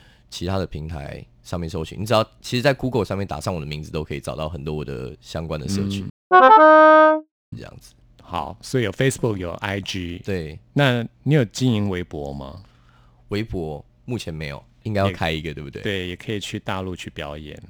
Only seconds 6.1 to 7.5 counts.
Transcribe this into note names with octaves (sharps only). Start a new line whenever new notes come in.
F#4
C4
A4
D#4